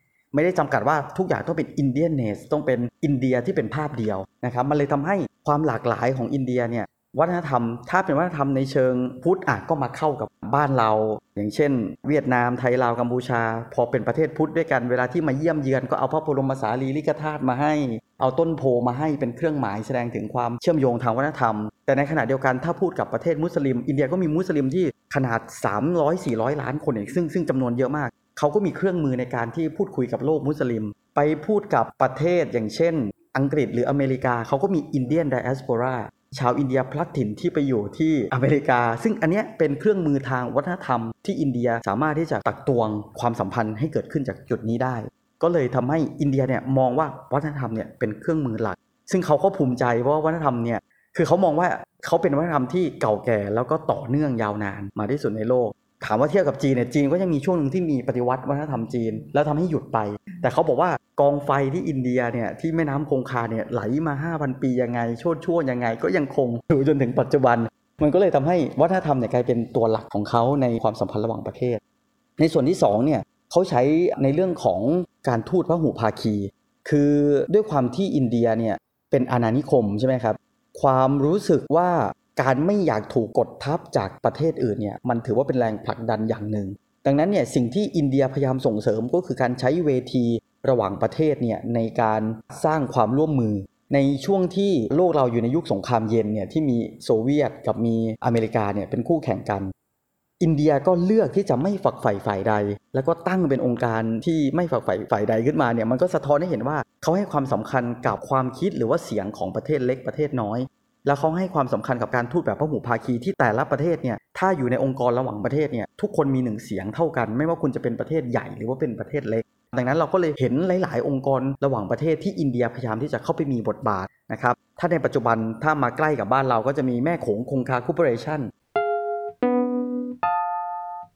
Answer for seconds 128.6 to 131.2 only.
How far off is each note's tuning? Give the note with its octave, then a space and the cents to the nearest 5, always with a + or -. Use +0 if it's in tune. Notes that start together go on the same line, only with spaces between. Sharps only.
G#4 +0 F5 -10
B3 +0 D4 -45
F5 +15 A5 +0 D#6 +0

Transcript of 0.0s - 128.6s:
ไม่ได้จำกัดว่าทุกอย่างต้องเป็นอินเดียนเนสต้องเป็นอินเดียที่เป็นภาพเดียวนะครับมันเลยทำให้ความหลากหลายของอินเดียเนี่ยวัฒนธรรม ถ้าเป็นวัฒนธรรมในเชิงพุทธอาจก็มาเข้ากับบ้านเราอย่างเช่นเวียดนามไทยลาวกัมพูชาพอเป็นประเทศพุทธด้วยกันเวลาที่มาเยี่ยมเยือนก็เอาพระบรมสารีริกธาตุมาให้เอาต้นโพมาให้เป็นเครื่องหมายแสดงถึงความเชื่อมโยงทางวัฒนธรรม แต่ในขณะเดียวกันถ้าพูดกับประเทศมุสลิม อินเดียก็มีมุสลิมที่ขนาด 300-400 ล้านคนเองซึ่งซึ่งจำนวนเยอะมาก เขาก็มีเครื่องมือในการที่พูดคุยกับโลกมุสลิม ไปพูดกับประเทศอย่างเช่น อังกฤษหรืออเมริกาเขาก็มี Indian diaspora ชาวอินเดียพลัดถิ่นที่ไปอยู่ที่อเมริกา ซึ่งอันนี้เป็นเครื่องมือทางวัฒนธรรมที่อินเดียสามารถที่จะตักตวงความสัมพันธ์ให้เกิดขึ้นจากจุดนี้ได้ก็เลยทำให้อินเดียเนี่ยมองว่าวัฒนธรรมเนี่ยเป็นเครื่องมือหลักซึ่งเขาก็ภูมิใจเพราะว่าวัฒนธรรมเนี่ยคือเขามองว่าเขาเป็นวัฒนธรรมที่เก่าแก่แล้วก็ต่อเนื่องยาวนานมาที่สุดในโลกถามว่าเทียบกับจีนเนี่ยจีนก็ยังมีช่วงหนึ่งที่มีปฏิวัติวัฒนธรรมจีน แล้วทำให้หยุดไป แต่เขาบอกว่ากองไฟที่อินเดียเนี่ยที่แม่น้ำคงคาเนี่ยไหลมา 5,000 ปียังไงโชดช่วยังไง ก็ยังคงอยู่จนถึงปัจจุบัน มันก็เลยทำให้วัฒนธรรมเนี่ยกลายเป็นตัวหลักของเขาในความสัมพันธ์ระหว่างประเทศ ในส่วนที่2เนี่ยเขาใช้ ในเรื่องของการทูตพระหูภาคีคือด้วยความที่อินเดียเนี่ยเป็นอาณานิคมใช่ไหมครับความรู้สึกว่าการไม่อยากถูกกดทับจากประเทศอื่นเนี่ยมันถือว่าเป็นแรงผลักดันอย่างหนึ่งดังนั้นเนี่ยสิ่งที่อินเดียพยายามส่งเสริมก็คือการใช้เวทีระหว่างประเทศเนี่ยในการสร้างความร่วมมือในช่วงที่โลกเราอยู่ในยุคสงครามเย็นเนี่ยที่มีโซเวียตกับมีอเมริกาเนี่ยเป็นคู่แข่งกันอินเดียก็เลือกที่จะไม่ฝักใฝ่ฝ่ายใดแล้วก็ตั้งเป็นองค์การที่ไม่ฝักใฝ่ฝ่ายใดขึ้นมาเนี่ยมันก็สะท้อนให้เห็นว่าเขาให้ความสำคัญกับความคิดหรือว่าเสียงของประเทศเล็กประเทศน้อยแล้วเขาให้ความสำคัญกับการทูตแบบพหูภาคีที่แต่ละประเทศเนี่ยถ้าอยู่ในองค์กรระหว่างประเทศเนี่ยทุกคนมีหนึ่งเสียงเท่ากัน ไม่ว่าคุณจะเป็นประเทศใหญ่หรือว่าเป็นประเทศเล็ก ดังนั้นเราก็เลยเห็นหลาย ๆ องค์กรระหว่างประเทศที่อินเดียพยายามที่จะเข้าไปมีบทบาทนะครับถ้าในปัจจุบันถ้ามาใกล้กับบ้านเราก็จะมีแม่โขงคงคา Cooperation